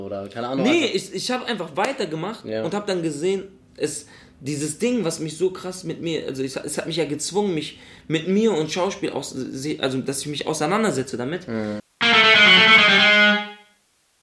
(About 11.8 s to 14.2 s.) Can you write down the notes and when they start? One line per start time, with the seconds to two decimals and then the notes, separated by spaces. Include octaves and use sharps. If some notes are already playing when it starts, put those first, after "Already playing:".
12.02 A#3
12.13 A3
12.24 A3
12.35 G#3
12.46 F#3
12.56 A3
12.68 A3
12.78 G#3
12.89 G3
12.99 G#3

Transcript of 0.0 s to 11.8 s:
oder keine Ahnung. Nee, also, ich, ich habe einfach weitergemacht Ja. und habe dann gesehen, es, dieses Ding, was mich so krass mit mir, also ich, es hat mich ja gezwungen, mich mit mir und Schauspiel, aus, also dass ich mich auseinandersetze damit, Mhm.